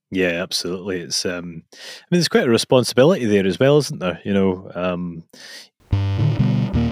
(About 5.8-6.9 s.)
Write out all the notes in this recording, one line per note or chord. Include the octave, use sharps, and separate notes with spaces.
G2
A2 D3 D#3
B2 D3 G3 B3
D#2 A#2 A#3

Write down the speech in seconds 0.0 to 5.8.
Yeah, absolutely. It's, um, I mean, there's quite a responsibility there as well, isn't there? You know, um,